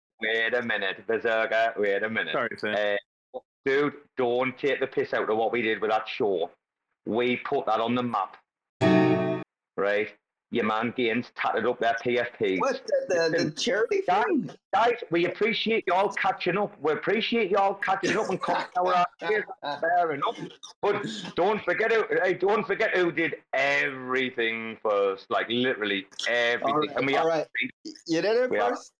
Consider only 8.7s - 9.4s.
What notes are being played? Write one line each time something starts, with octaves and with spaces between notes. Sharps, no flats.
C3 F#3 A3 D#4 F#4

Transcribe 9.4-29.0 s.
right? Your man Gaines tatted up their PFP. What the, the, the charity thing? Guys, we appreciate y'all catching up. We appreciate y'all catching up and coming our ideas. Fair enough. But don't forget who, hey, don't forget who did everything first. Like literally everything. All right, and we all. You did it first.